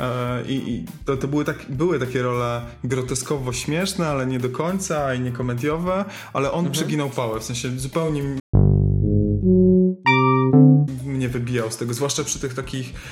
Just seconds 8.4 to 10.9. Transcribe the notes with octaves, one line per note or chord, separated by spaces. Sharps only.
G1
G#2
F#3
C3 A#5 D6
D3 C4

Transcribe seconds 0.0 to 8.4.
i, i to, to były, tak, były takie role groteskowo śmieszne, ale nie do końca i nie komediowe, ale on przeginał pałę, w sensie zupełnie